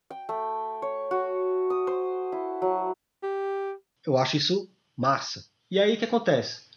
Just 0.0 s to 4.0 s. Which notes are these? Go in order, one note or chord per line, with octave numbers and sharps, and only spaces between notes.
G5
A3
C#5
F#4
D#6
C5
E4
F#3
G4